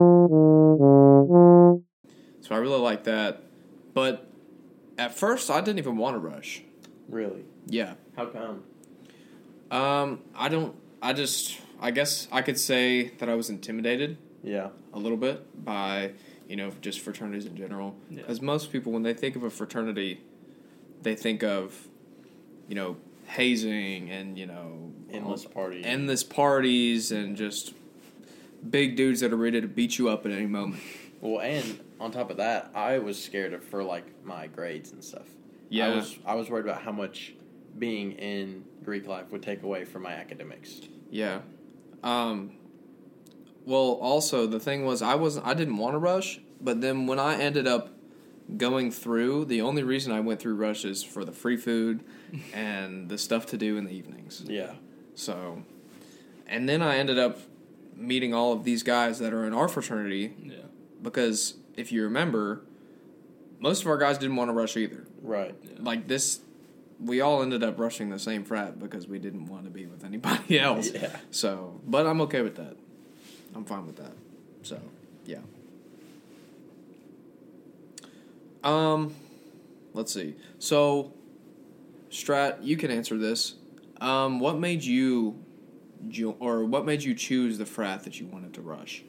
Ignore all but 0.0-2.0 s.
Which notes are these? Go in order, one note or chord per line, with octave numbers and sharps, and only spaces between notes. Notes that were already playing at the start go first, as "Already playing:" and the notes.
Already playing: F3
D#3
C#3
F3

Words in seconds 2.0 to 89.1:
So I really liked that. But at first, I didn't even want to rush. Really? Yeah. How come? Um, I don't, I just, I guess I could say that I was intimidated. Yeah. a little bit by you know just fraternities in general Yeah. most people when they think of a fraternity they think of you know hazing and you know Endless party. endless parties and just big dudes that are ready to beat you up at any moment Well, and on top of that, I was scared of for like my grades and stuff. Yeah. I was I was worried about how much being in Greek life would take away from my academics. yeah um well also the thing was i was i didn't want to rush but then when i ended up going through the only reason i went through rush is for the free food and the stuff to do in the evenings Yeah. So, and then I ended up meeting all of these guys that are in our fraternity Yeah. because if you remember, most of our guys didn't want to rush either. Right. Like this, we all ended up rushing the same frat because we didn't want to be with anybody else. Yeah. So, but I'm okay with that. I'm fine with that. So, yeah. Um, let's see. So, Strat, you can answer this. Um, what made you, jo- or what made you choose the frat that you wanted to rush?